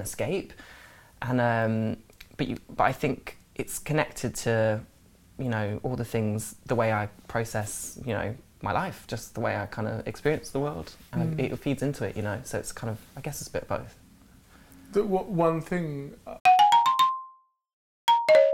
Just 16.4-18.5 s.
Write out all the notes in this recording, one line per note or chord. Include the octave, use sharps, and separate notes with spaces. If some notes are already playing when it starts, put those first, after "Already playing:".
F#5
G#5
A#5
C6
C6
A#5
D#5
C#5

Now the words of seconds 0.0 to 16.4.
escape. And um, but you, but I think it's connected to you know all the things, the way I process, you know, my life, just the way I kind of experience the world, and Mm. it feeds into it, you know. So it's kind of, I guess, it's a bit of both. The one thing